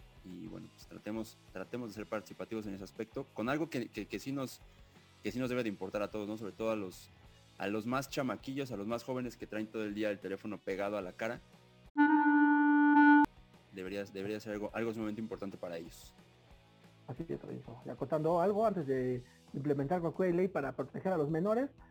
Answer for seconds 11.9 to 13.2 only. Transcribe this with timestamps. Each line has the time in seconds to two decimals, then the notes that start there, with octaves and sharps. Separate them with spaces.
11.98 D4
12.09 D#4
12.17 D4
12.95 D4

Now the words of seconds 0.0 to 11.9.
Y bueno, pues tratemos, tratemos de ser participativos en ese aspecto, con algo que, que, que sí nos que sí nos debe de importar a todos, ¿no? Sobre todo a los, a los más chamaquillos, a los más jóvenes que traen todo el día el teléfono pegado a la cara.